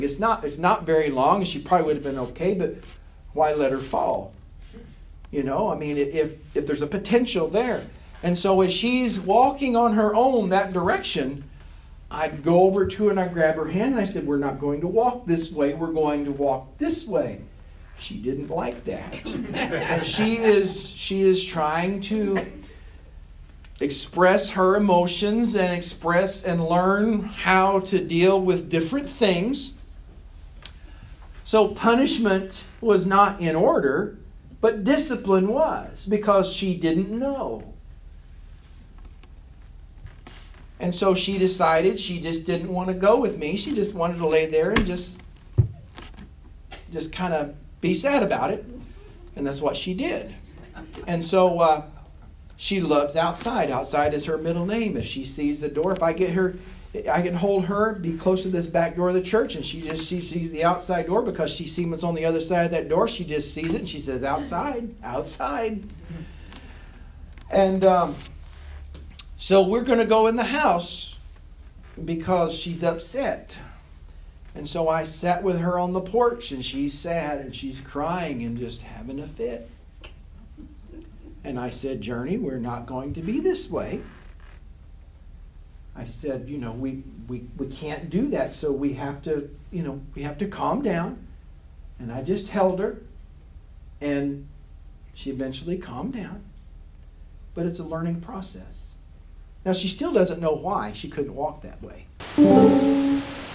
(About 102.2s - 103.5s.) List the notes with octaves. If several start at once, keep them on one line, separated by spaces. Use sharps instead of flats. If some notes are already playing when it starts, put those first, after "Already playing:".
D4
G3
C4
A4
C#4